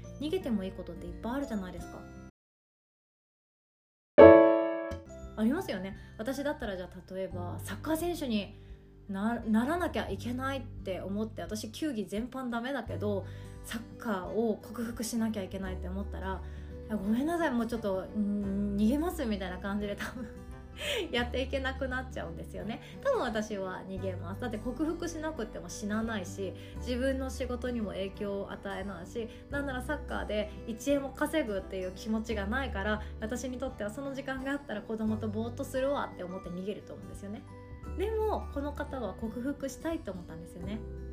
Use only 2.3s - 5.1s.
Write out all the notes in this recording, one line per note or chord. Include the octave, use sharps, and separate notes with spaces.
E4 A4 C#5 D5